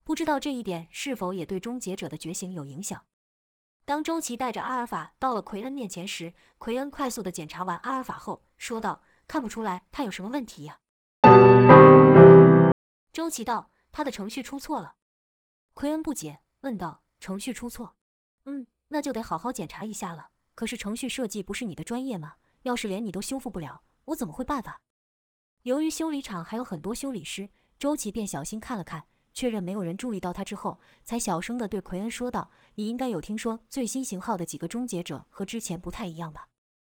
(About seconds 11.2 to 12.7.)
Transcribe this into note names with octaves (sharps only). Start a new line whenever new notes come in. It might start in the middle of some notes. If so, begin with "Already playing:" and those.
B2 G3 B3 A5
D#3 G3 C4 B5
C3 E3 G3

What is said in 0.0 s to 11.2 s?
不知道这一点是否也对终结者的觉醒有影响？当周琦带着阿尔法到了奎恩面前时，奎恩快速地检查完阿尔法后说道：“看不出来他有什么问题呀。”